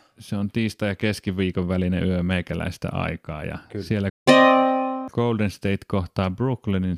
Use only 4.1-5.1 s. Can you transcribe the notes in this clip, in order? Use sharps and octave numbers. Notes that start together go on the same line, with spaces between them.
C4 D5 D#5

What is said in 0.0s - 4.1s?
se on tiistai- ja keskiviikon välinen yö meikäläistä aikaa. Ja Kyllä. siellä